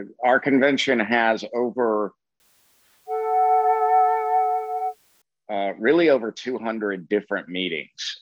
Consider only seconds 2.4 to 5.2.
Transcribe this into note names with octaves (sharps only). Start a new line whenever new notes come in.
A4 F#5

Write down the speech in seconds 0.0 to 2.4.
our convention has over